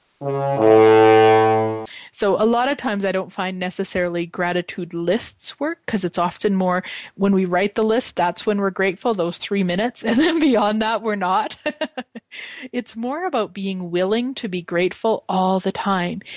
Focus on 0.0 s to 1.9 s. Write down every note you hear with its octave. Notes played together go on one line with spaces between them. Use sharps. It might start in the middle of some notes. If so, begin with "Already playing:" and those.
C#3
A2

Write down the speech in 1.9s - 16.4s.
So a lot of times I don't find necessarily gratitude lists work because it's often more when we write the list, that's when we're grateful, those three minutes. And then beyond that, we're not. it's more about being willing to be grateful all the time,